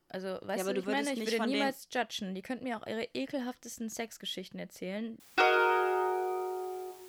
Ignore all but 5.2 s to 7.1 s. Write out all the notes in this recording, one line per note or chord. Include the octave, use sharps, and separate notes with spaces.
F#4 G#4 A#4 D#5